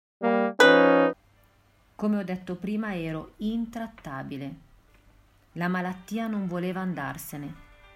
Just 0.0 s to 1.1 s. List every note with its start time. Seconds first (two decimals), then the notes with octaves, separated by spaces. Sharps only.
0.22 G3 A#3
0.60 F3 C#4 D#4 B4